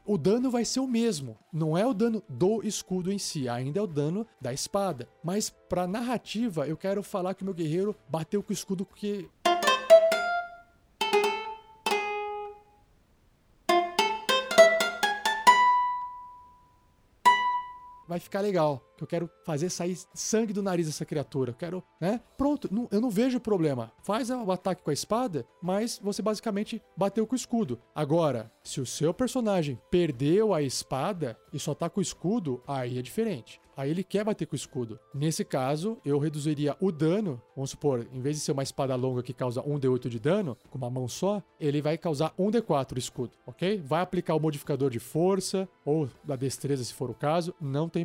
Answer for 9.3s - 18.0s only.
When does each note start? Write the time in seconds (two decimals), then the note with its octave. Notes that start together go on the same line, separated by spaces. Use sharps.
9.45 F4
9.62 D5
9.67 C5
9.90 E5
10.12 F5
11.01 A4
11.13 G#4
11.24 A4
11.86 A4
11.91 G#4
13.69 F4
13.99 A4
14.29 C5
14.51 F5
14.58 E5
14.80 F5
15.03 G#5
15.25 A5
15.47 B5
17.25 B5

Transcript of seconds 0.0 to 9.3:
O dano vai ser o mesmo, não é o dano do escudo em si, ainda é o dano da espada. Mas pra narrativa, eu quero falar que o meu guerreiro bateu com o escudo porque